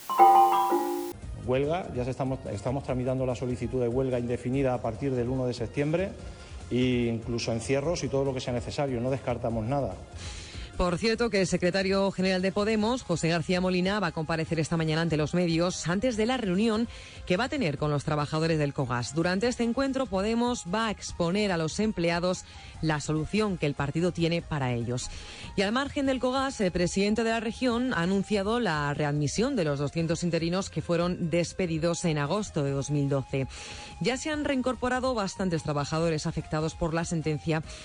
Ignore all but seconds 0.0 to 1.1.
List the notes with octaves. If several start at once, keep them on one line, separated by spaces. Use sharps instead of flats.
C6
F4 A4 C5 G5 B5
A5 C6
B5 D6
D4 F4 C5